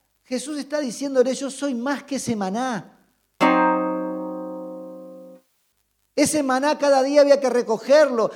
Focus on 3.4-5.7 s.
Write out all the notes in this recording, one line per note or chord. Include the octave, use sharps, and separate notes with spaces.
F#3 C4 D#4 C5